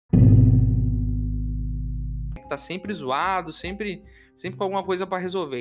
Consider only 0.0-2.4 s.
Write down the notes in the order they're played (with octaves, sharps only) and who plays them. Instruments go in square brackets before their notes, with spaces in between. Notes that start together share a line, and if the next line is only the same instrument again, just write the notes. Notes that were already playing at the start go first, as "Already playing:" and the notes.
[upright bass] G#1 B2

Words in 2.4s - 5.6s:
Que tá sempre zoado, sempre, sempre com alguma coisa para resolver.